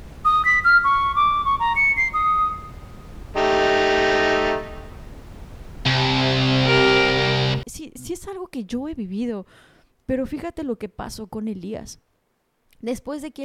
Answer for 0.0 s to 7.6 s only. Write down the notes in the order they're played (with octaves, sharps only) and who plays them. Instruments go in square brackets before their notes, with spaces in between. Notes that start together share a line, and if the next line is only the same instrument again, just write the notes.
[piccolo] D#6
B6
F6
C#6
D6
C#6
A#5
C#7
C7
D#6
[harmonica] A3 D#4 G4
[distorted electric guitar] C2 [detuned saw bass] C3
[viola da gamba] G4 A#4